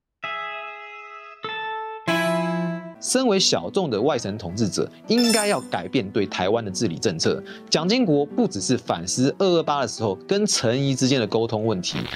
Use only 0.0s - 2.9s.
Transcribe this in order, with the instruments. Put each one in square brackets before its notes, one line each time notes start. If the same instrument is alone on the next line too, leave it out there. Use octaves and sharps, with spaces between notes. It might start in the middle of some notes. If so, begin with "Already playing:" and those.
[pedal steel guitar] G#4 E5
A4 A5
[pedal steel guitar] F3 G#5 [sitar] E4